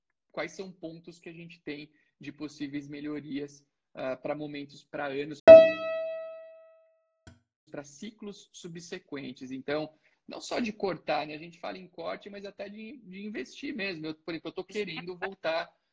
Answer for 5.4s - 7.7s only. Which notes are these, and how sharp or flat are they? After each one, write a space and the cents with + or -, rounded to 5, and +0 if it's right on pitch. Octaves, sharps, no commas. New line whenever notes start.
E5 -30